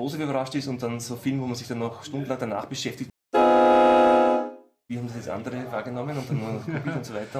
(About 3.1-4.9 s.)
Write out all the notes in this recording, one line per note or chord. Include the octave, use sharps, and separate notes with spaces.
B3 C4 D#4 F4 G#4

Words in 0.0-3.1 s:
positiv überrascht ist und dann so Filme, wo man sich dann noch stundenlang danach beschäftigt,